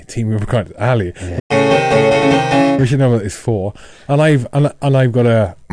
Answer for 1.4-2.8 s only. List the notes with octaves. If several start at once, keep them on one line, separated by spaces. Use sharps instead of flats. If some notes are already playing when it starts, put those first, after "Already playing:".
A2 C#3
C3 D#3
A2 C#3
A2 C#3
C#3
C3 D#3
C#3 E3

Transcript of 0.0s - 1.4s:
Team Rubicon, Ali. Yeah.